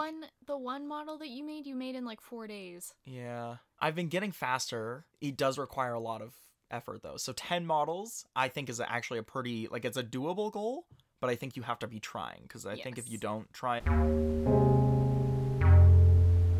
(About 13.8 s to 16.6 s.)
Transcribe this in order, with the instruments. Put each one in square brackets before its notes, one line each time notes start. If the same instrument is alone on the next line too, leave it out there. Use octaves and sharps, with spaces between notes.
[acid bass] D#2
[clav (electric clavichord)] C3 G#3
[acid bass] F2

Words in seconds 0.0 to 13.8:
one the one model that you made, you made in like four days. Yeah. I've been getting faster. It does require a lot of effort though. So 10 models I think is actually a pretty like it's a doable goal, but I think you have to be trying because I think if you don't try